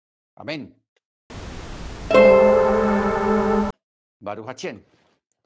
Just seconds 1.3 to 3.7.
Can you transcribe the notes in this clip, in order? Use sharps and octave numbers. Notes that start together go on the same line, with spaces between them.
G3 G#3 A4 C5 E5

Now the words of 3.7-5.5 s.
Baruch